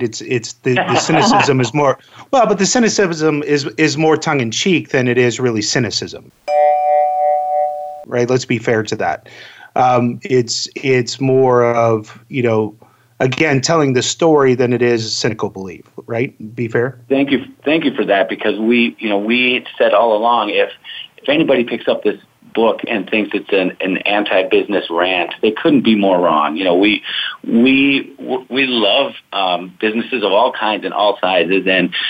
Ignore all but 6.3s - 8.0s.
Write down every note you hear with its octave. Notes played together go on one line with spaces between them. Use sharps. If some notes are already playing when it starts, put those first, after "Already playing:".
D5 F#5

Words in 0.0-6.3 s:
It's it's the, the cynicism is more well, but the cynicism is is more tongue in cheek than it is really cynicism,